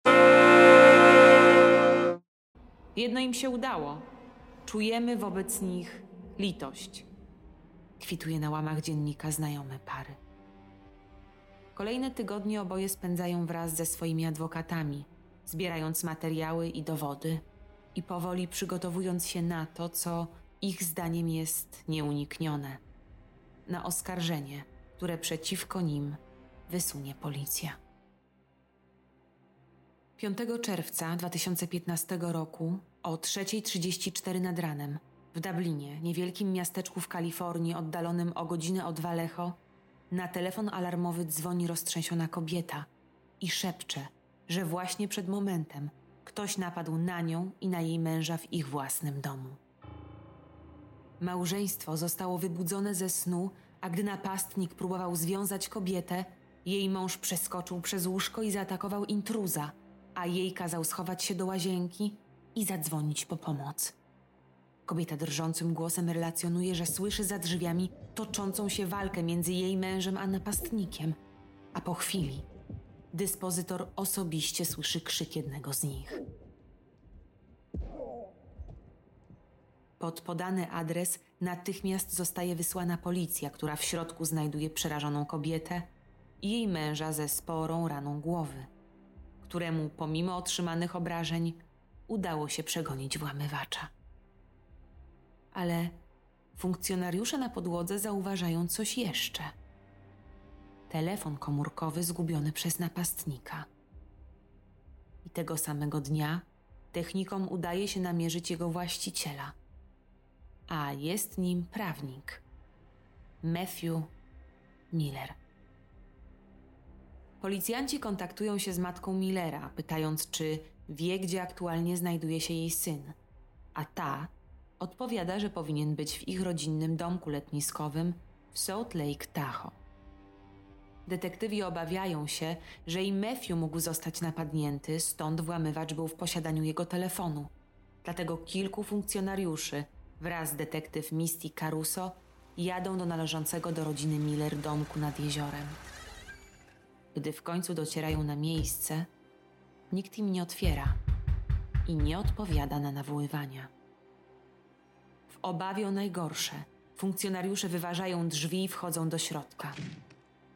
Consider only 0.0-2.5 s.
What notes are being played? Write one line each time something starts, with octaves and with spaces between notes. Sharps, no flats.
A#2 F3 C4 D4 F4